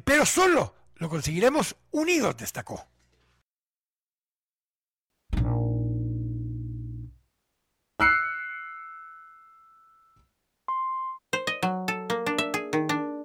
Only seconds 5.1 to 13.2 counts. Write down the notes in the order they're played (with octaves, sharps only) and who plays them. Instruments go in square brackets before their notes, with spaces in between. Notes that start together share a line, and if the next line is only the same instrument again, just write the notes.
[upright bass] A#1 D#4
[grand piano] E6 F#6 C7 C#7
[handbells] C6
[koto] C5
D#5
F#3
A4
A#3
D4
E5
G#4
D#3
D4